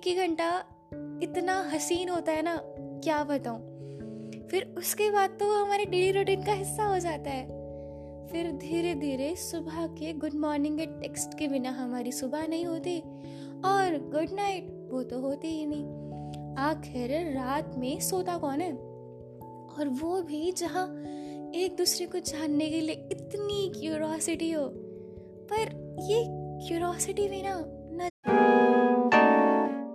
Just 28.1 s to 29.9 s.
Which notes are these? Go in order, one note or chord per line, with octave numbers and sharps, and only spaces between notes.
G#3 A#3 B3 G4 G#4 G#5
A3 A#3 C#4 D#4 F#4 D5 A5 A#5